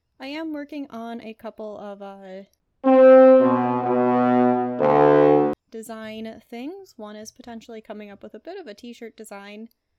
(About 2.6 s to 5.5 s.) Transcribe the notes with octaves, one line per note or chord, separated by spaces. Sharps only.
C4
B2
B2
D2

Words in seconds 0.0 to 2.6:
I am working on a couple of uh,